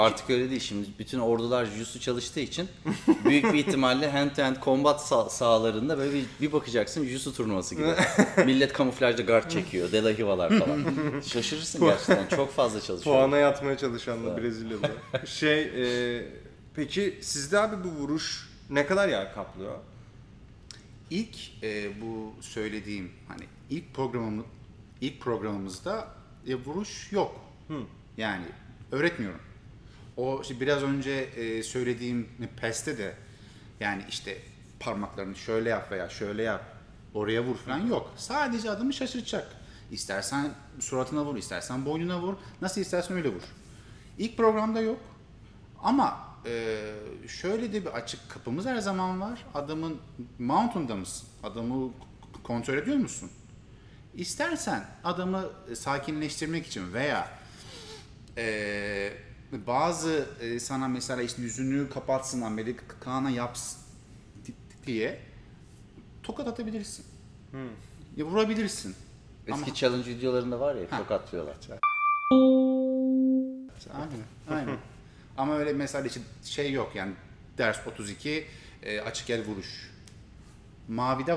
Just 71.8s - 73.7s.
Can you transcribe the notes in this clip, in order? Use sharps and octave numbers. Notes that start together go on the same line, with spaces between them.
D6
C4